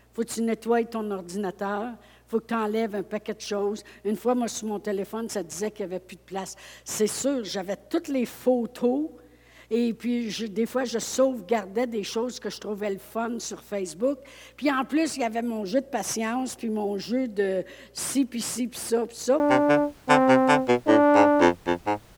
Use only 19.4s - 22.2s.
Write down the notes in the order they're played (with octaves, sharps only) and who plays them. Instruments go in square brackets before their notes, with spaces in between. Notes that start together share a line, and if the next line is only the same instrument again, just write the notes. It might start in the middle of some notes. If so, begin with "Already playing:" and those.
Already playing: [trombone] D4
[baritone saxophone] C3
D3
[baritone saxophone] D3 [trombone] C4
[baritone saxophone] C3
D3
B2
[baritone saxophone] A2 [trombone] D4
[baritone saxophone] G#2
F2
F2
G#2